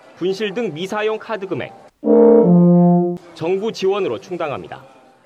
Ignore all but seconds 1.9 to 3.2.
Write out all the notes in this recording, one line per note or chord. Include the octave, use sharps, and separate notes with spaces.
A3 C4 D4 A4 A#4
F3